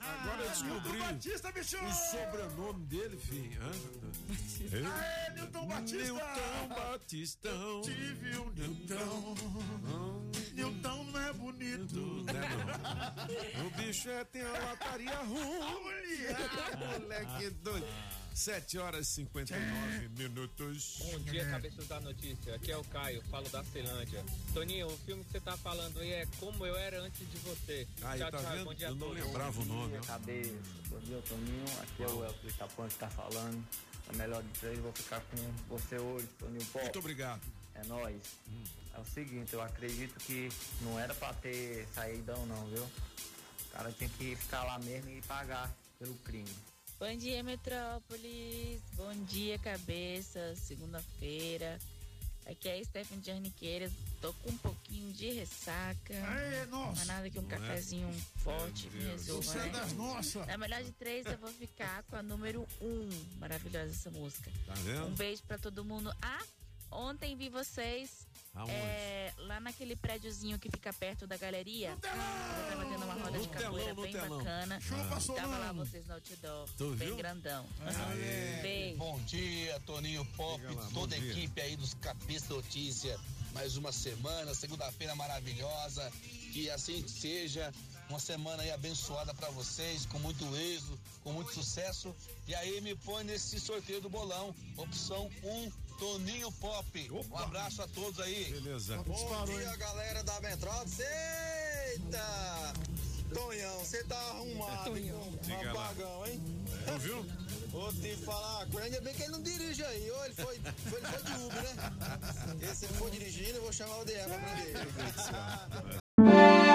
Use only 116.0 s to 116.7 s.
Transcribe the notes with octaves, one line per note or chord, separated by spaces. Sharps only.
A3
G3 D4 F4 D5 A5